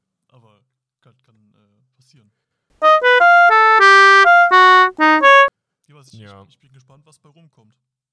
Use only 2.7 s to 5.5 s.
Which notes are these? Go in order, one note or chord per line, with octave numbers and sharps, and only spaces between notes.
D#5
B4
F5
A4
G4
F5
F#4
D#4
C#5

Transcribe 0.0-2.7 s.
Aber kann, kann äh, passieren.